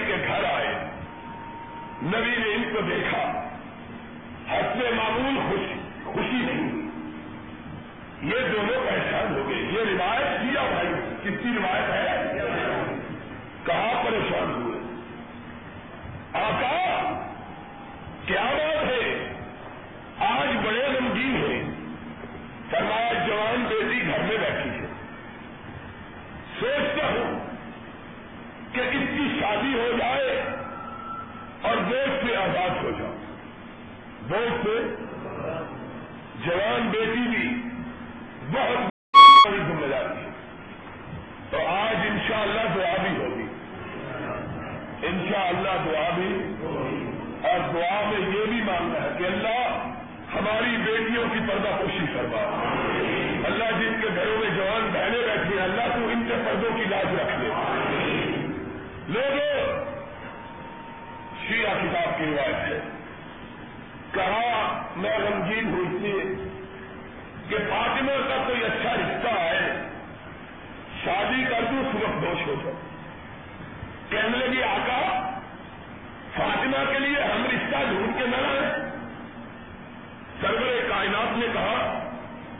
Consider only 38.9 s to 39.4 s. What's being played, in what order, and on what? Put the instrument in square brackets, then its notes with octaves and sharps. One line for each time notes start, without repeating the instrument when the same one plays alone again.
[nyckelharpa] C#6